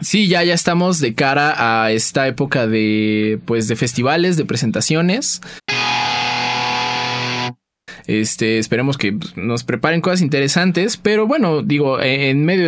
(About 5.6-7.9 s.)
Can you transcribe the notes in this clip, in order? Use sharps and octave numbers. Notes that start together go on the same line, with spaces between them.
B2 G#4